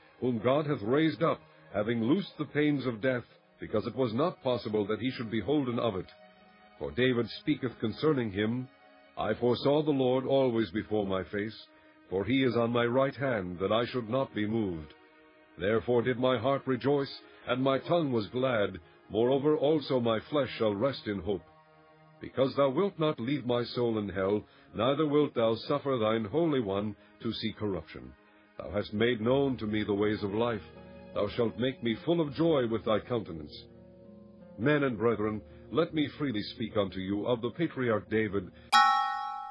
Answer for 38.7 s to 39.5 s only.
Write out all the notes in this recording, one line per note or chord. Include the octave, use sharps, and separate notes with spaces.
G5 G#5 C#6 E6 F#6 A#6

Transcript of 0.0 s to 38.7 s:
whom God hath raised up, having loosed the pains of death, because it was not possible that he should be holden of it. For David speaketh concerning him, I foresaw the Lord always before my face, for he is on my right hand, that I should not be moved. Therefore did my heart rejoice, and my tongue was glad, moreover also my flesh shall rest in hope. Because thou wilt not leave my soul in hell, neither wilt thou suffer thine Holy One to see corruption. Thou hast made known to me the ways of life. Thou shalt make me full of joy with thy countenance. Men and brethren, let me freely speak unto you of the patriarch David,